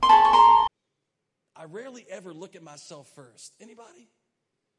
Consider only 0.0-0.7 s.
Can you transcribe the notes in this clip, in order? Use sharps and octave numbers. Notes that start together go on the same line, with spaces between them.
C6
G#4 C#5 A5 B5
C#6
A#5 C6